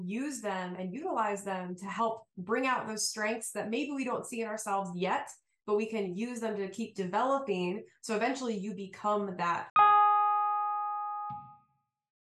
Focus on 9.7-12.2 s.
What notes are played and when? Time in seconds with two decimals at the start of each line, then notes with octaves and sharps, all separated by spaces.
9.76 G#5 D#6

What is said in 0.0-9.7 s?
use them and utilize them to help bring out those strengths that maybe we don't see in ourselves yet, but we can use them to keep developing. So eventually you become that